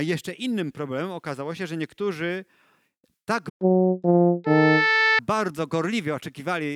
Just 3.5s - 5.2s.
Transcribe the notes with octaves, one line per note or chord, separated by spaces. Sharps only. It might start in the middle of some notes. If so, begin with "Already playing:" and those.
F#3
F3
D#3 A4